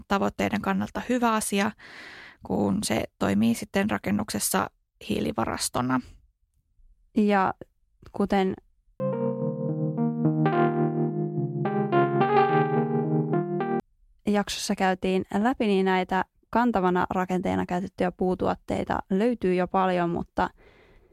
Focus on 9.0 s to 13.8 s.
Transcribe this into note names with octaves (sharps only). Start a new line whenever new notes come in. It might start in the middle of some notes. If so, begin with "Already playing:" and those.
Already playing: C#3 G3 C5
A#3 A#4
D#3
D#3
A#3
D#3
G4
A#3 F4
D#3
G#3
C#3
G#3 G4
C#3 F4
A#3 G4
G#4
G4
D#3
A#3
D#3
G3 F4
A#3 G4